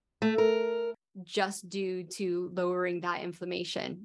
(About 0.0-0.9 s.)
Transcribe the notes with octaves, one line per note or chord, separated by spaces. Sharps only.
A3
A#4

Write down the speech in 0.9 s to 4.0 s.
just due to lowering that inflammation.